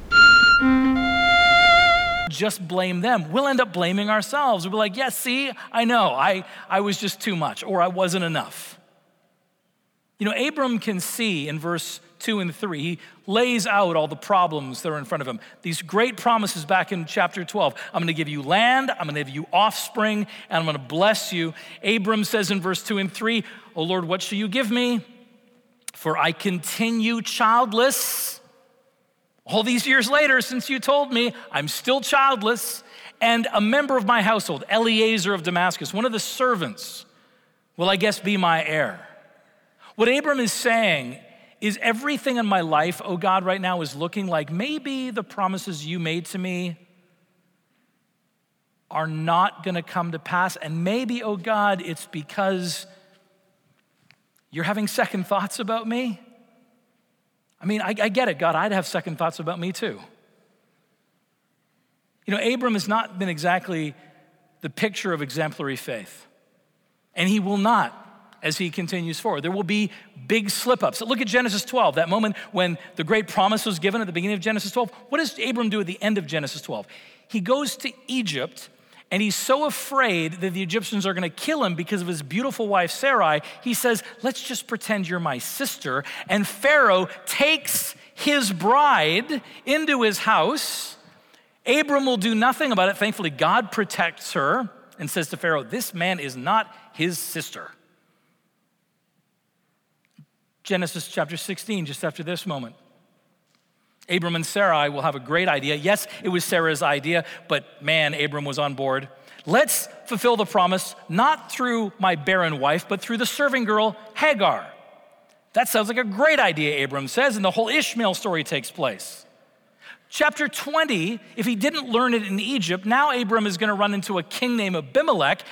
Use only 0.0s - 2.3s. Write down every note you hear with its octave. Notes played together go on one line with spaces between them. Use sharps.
F6
C4
F5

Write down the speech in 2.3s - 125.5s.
just blame them. We'll end up blaming ourselves. We'll be like, yes, yeah, see, I know, I, I was just too much, or I wasn't enough. You know, Abram can see in verse 2 and 3, he lays out all the problems that are in front of him. These great promises back in chapter 12 I'm going to give you land, I'm going to give you offspring, and I'm going to bless you. Abram says in verse 2 and 3, Oh Lord, what shall you give me? For I continue childless. All these years later, since you told me, I'm still childless. And a member of my household, Eliezer of Damascus, one of the servants, will I guess be my heir. What Abram is saying is everything in my life, oh God, right now is looking like maybe the promises you made to me are not going to come to pass. And maybe, oh God, it's because you're having second thoughts about me. I mean, I, I get it, God, I'd have second thoughts about me too. You know, Abram has not been exactly the picture of exemplary faith, and he will not as he continues forward. There will be big slip ups. Look at Genesis 12, that moment when the great promise was given at the beginning of Genesis 12. What does Abram do at the end of Genesis 12? He goes to Egypt and he's so afraid that the Egyptians are going to kill him because of his beautiful wife Sarai. He says, Let's just pretend you're my sister. And Pharaoh takes his bride into his house. Abram will do nothing about it. Thankfully, God protects her and says to Pharaoh, This man is not his sister. Genesis chapter 16, just after this moment. Abram and Sarai will have a great idea. Yes, it was Sarah's idea, but man, Abram was on board. Let's fulfill the promise not through my barren wife, but through the serving girl Hagar. That sounds like a great idea, Abram says, and the whole Ishmael story takes place. Chapter 20, if he didn't learn it in Egypt, now Abram is going to run into a king named Abimelech.